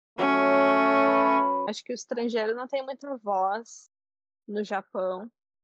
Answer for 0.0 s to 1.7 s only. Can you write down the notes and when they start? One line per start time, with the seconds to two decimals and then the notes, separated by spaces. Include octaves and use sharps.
0.19 F#3 A3 C#4
1.07 B4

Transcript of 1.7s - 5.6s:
Acho que o estrangeiro não tem muita voz no Japão.